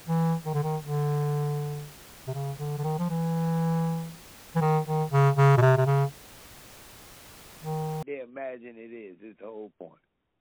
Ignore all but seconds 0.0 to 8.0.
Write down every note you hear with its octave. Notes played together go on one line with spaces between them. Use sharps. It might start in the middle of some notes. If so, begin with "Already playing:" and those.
E3
D#3
D3
D#3
D3
C3
C#3
D3
D3
D#3
F3
E3
E3
D#3
D#3
C#3
C#3
B2
C3
C3
C#3
D#3